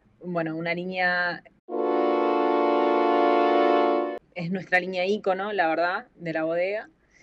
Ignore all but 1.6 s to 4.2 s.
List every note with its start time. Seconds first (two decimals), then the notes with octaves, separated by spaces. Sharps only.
1.71 A#3 D4 F4 F#4 A4 B4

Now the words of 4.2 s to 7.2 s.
es nuestra línea ícono, la verdad, de la bodega.